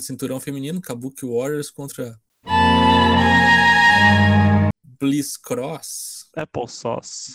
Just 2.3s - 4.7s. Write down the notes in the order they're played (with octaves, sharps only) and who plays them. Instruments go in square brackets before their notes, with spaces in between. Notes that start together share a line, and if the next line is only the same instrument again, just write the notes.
[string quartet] F2 C3 F3 A#3 A5 B5
G#5 A#5
G2 D#3 G#3